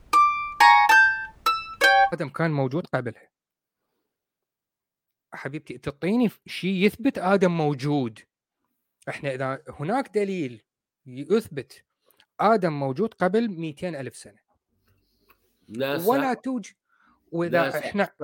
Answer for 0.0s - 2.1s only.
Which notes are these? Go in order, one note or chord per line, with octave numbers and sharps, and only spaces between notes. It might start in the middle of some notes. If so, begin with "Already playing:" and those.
D6
G#5 A#5 C#6
A5 G6
E6
C#5 G5